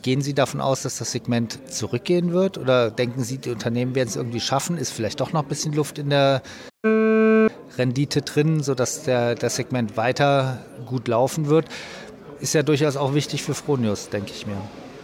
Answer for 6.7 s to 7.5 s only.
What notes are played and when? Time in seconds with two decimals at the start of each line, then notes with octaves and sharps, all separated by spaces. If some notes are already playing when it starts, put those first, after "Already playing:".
6.84 A3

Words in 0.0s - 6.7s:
Gehen Sie davon aus, dass das Segment zurückgehen wird? Oder denken Sie, die Unternehmen werden es irgendwie schaffen? Ist vielleicht doch noch ein bisschen Luft in der